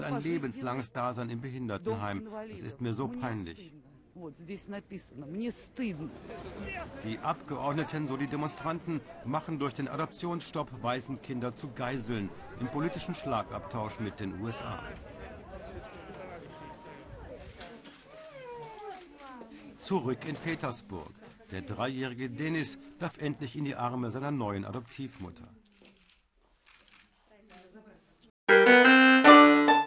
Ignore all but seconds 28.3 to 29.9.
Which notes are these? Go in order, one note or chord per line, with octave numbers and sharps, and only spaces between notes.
G3 A#4
B3
C4
D3 D4 F#4 D5
A5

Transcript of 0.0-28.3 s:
ein lebenslanges Dasein im Behindertenheim. Das ist mir so peinlich. Die Abgeordneten sowie Demonstranten machen durch den Adoptionsstopp Waisenkinder zu Geiseln im politischen Schlagabtausch mit den USA. Zurück in Petersburg. Der dreijährige Denis darf endlich in die Arme seiner neuen Adoptivmutter.